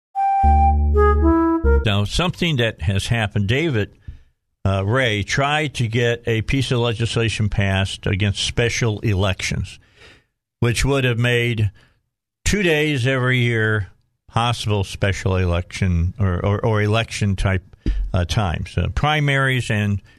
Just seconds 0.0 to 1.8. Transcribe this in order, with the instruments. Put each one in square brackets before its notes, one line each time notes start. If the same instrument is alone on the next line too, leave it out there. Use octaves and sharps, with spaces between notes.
[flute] G5
[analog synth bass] D2
[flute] G#4
E4
[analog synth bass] C#2 [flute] A#4